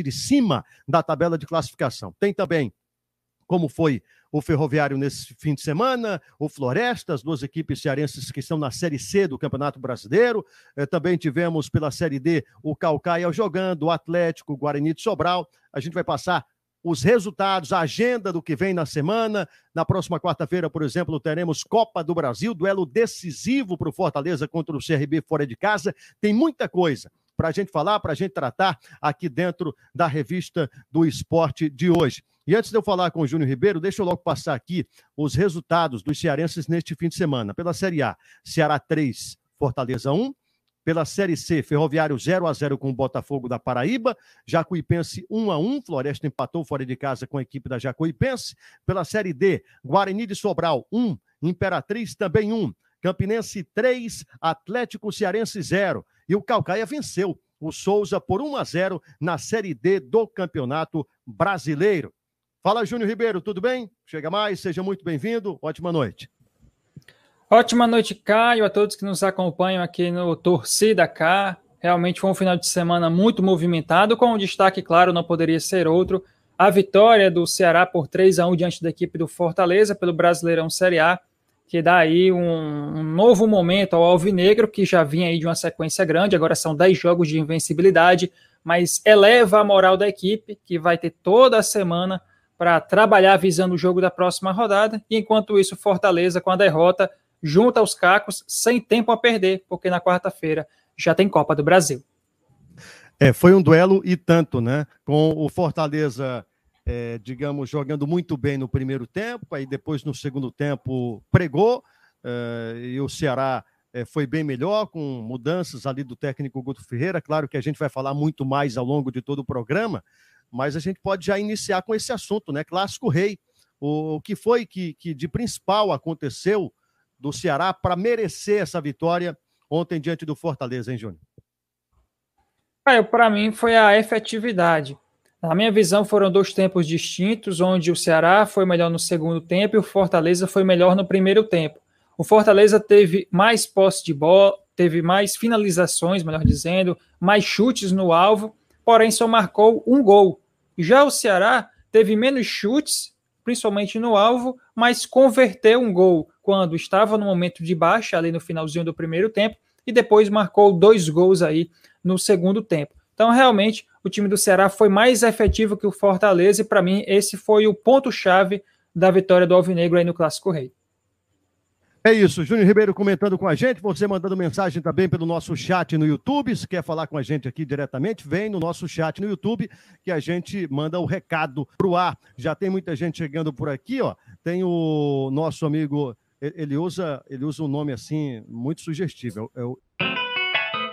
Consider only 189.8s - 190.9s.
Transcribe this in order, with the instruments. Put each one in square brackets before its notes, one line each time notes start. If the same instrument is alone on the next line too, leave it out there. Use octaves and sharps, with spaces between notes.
[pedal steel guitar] F#3 A3 C4
B4
F#4
E5 F#5 G#5 A5 C#6
A3 B4 C5 E5 D#6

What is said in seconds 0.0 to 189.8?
de cima da tabela de classificação. Tem também como foi o Ferroviário nesse fim de semana, o Floresta, as duas equipes cearenses que estão na Série C do Campeonato Brasileiro. Eh, também tivemos pela Série D o Calcaia jogando, o Atlético, o Guarani de Sobral. A gente vai passar os resultados, a agenda do que vem na semana. Na próxima quarta-feira, por exemplo, teremos Copa do Brasil, duelo decisivo para o Fortaleza contra o CRB fora de casa. Tem muita coisa para a gente falar, para a gente tratar aqui dentro da revista do esporte de hoje. E antes de eu falar com o Júnior Ribeiro, deixa eu logo passar aqui os resultados dos cearenses neste fim de semana. Pela Série A, Ceará 3, Fortaleza 1. Pela Série C, Ferroviário 0 a 0 com o Botafogo da Paraíba. Jacuipense 1 a 1 Floresta empatou fora de casa com a equipe da Jacuipense. Pela Série D, Guarani de Sobral 1, Imperatriz também 1. Campinense 3, Atlético Cearense 0. E o Calcaia venceu o Souza por 1 a 0 na Série D do Campeonato Brasileiro. Fala, Júnior Ribeiro, tudo bem? Chega mais, seja muito bem-vindo. Ótima noite. Ótima noite, Caio, a todos que nos acompanham aqui no Torcida K. Realmente foi um final de semana muito movimentado, com um destaque, claro, não poderia ser outro. A vitória do Ceará por 3 a 1 diante da equipe do Fortaleza pelo Brasileirão Série A que dá aí um, um, novo momento ao Alvinegro, que já vinha aí de uma sequência grande, agora são 10 jogos de invencibilidade, mas eleva a moral da equipe, que vai ter toda a semana para trabalhar visando o jogo da próxima rodada, e enquanto isso, Fortaleza, com a derrota, junta os cacos, sem tempo a perder, porque na quarta-feira já tem Copa do Brasil. É, foi um duelo e tanto, né? Com o Fortaleza é, digamos, jogando muito bem no primeiro tempo, aí depois no segundo tempo pregou, é, e o Ceará é, foi bem melhor, com mudanças ali do técnico Guto Ferreira. Claro que a gente vai falar muito mais ao longo de todo o programa, mas a gente pode já iniciar com esse assunto, né? Clássico Rei. O, o que foi que, que de principal aconteceu do Ceará para merecer essa vitória ontem diante do Fortaleza, hein, Júnior? Para mim foi a efetividade. Na minha visão, foram dois tempos distintos, onde o Ceará foi melhor no segundo tempo e o Fortaleza foi melhor no primeiro tempo. O Fortaleza teve mais posse de bola, teve mais finalizações, melhor dizendo, mais chutes no alvo, porém só marcou um gol. Já o Ceará teve menos chutes, principalmente no alvo, mas converteu um gol quando estava no momento de baixa, ali no finalzinho do primeiro tempo, e depois marcou dois gols aí no segundo tempo. Então, realmente, o time do Ceará foi mais efetivo que o Fortaleza e, para mim, esse foi o ponto-chave da vitória do Alvinegro aí no Clássico Rei. É isso, Júnior Ribeiro comentando com a gente, você mandando mensagem também pelo nosso chat no YouTube. Se quer falar com a gente aqui diretamente, vem no nosso chat no YouTube que a gente manda o recado pro ar. Já tem muita gente chegando por aqui, ó. Tem o nosso amigo ele usa, ele usa um nome assim muito sugestivo, é o